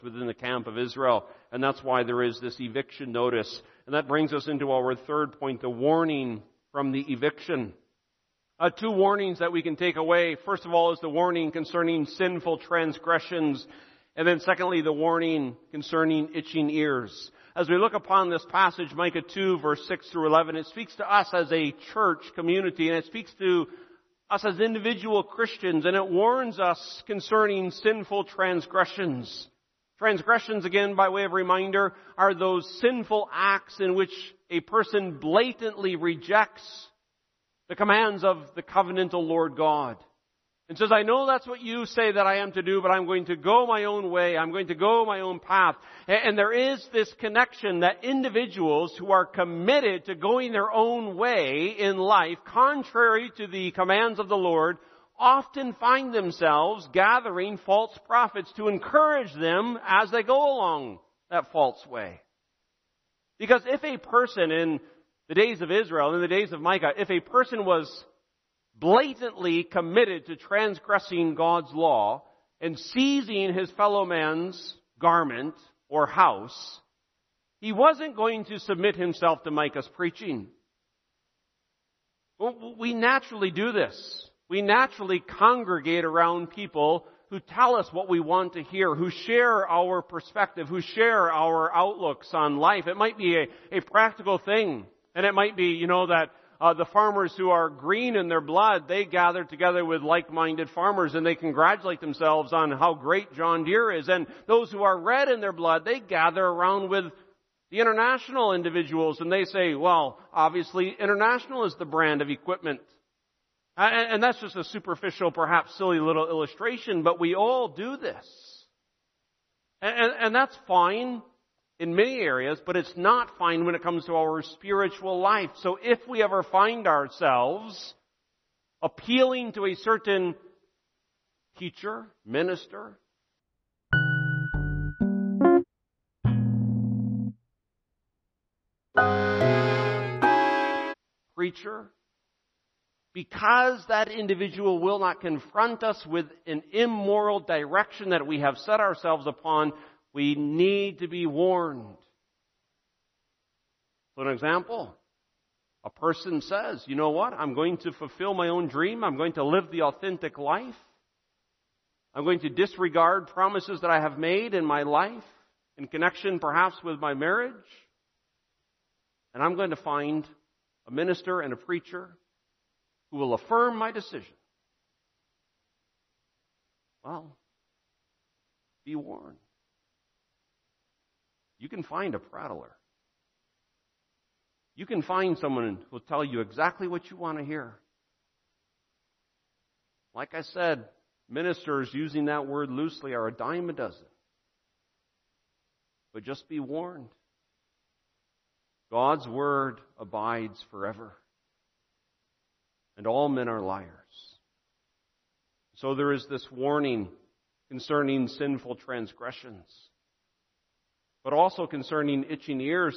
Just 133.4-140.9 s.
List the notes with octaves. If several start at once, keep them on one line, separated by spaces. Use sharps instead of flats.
C3 D#3 F#6
F#1 D3
G3 A#3
C#4 F4
A#2 G#3 B3
G2 G#3 C4 F#5 D#6 F#6
B2 G#4 A4 E5
C#4 D#4 E4 F#4 G#4 G#5 G6